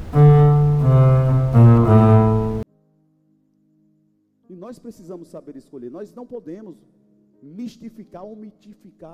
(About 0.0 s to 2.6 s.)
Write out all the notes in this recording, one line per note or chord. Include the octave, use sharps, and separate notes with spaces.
D3
C3
A#2
A2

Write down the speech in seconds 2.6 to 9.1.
E nós precisamos saber escolher. Nós não podemos mistificar ou mitificar